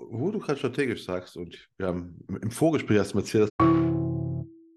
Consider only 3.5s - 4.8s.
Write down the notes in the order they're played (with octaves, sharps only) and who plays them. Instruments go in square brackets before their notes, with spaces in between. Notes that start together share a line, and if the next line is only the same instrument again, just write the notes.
[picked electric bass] F#2 C3 E3 [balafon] E4